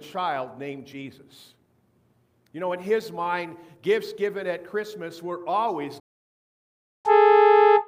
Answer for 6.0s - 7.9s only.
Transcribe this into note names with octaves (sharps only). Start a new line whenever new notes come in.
G#4 A4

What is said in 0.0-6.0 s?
child named Jesus. You know, in his mind, gifts given at Christmas were always